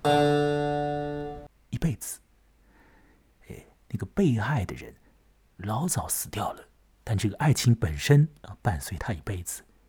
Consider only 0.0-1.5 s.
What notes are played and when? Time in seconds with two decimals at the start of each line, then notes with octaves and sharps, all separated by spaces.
0.05 D3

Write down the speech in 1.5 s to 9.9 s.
一辈子。哎，那个被爱的人老早死掉了，但这个爱情本身啊，伴随他一辈子，